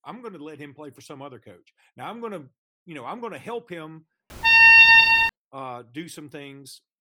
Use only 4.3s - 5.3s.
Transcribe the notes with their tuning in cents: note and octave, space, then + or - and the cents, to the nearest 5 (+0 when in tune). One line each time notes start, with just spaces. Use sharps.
A#5 -40